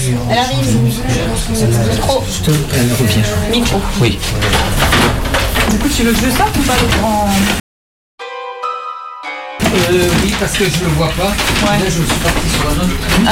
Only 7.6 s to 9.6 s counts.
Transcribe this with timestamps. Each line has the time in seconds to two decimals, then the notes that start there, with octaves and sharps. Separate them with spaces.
8.19 G4 B4 C5 B5
8.62 B5 D#6 E6
9.23 D4 F#4 G#4 C5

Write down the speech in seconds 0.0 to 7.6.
Elle arrive. Micro. Elle revient. Micro. Oui. Du coup, tu veux que je sorte ou pas le grand